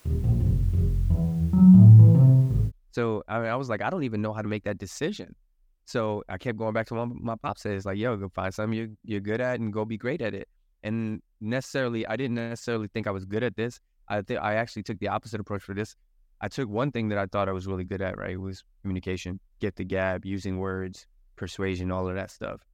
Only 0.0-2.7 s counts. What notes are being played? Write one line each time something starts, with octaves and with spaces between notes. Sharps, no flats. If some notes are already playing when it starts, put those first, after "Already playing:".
D#1
A#1
F1
F1
E2
F#3
A2
E3
C3
G#1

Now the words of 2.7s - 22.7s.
So I, mean, I was like, I don't even know how to make that decision. So I kept going back to what my pop says, like, yo, go find something you're, you're good at and go be great at it. And necessarily, I didn't necessarily think I was good at this. I think I actually took the opposite approach for this. I took one thing that I thought I was really good at, right? It was communication, get the gab, using words, persuasion, all of that stuff.